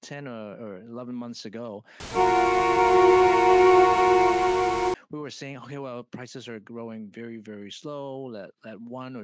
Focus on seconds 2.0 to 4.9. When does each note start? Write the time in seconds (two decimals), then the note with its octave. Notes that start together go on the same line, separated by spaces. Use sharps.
2.14 F4 F#4 A#4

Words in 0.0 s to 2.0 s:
ten or, or eleven months ago,